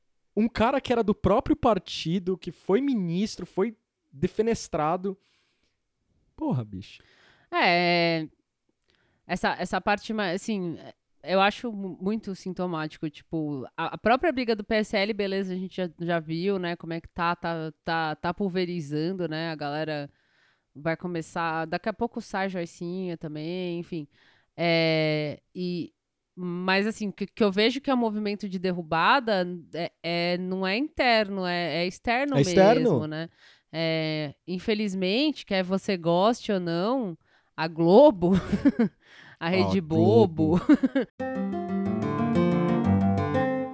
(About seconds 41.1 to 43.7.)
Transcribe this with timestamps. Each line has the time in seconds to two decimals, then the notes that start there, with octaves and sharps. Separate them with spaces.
41.20 C4
41.35 G3
41.52 F4
41.69 G3
41.85 A2
42.02 D3
42.18 A#3
42.35 F3
42.51 D3
42.68 A#3
42.84 G2
43.01 G2
43.18 D3
43.34 C4